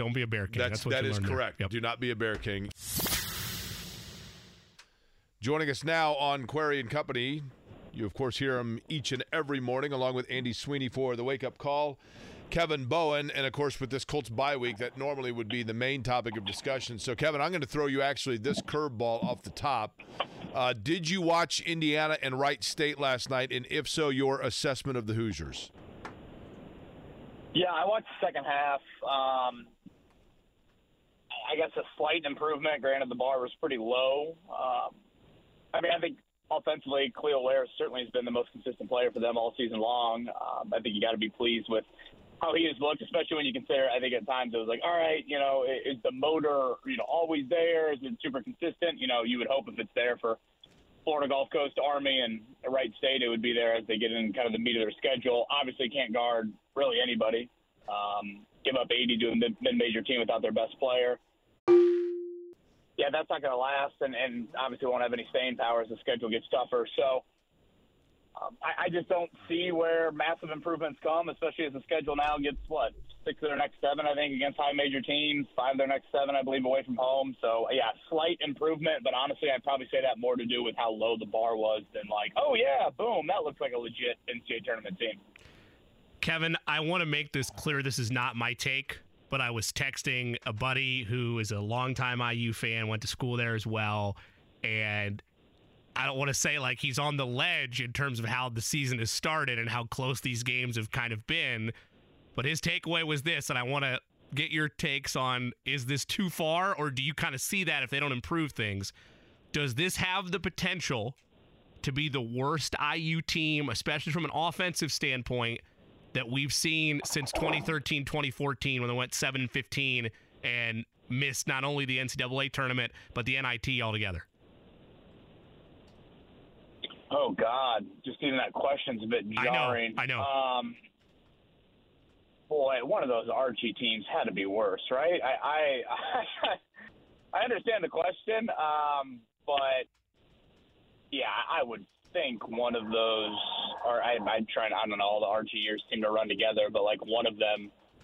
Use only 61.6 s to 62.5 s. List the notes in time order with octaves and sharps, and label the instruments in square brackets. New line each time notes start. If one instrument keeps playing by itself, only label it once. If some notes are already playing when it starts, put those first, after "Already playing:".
[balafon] F4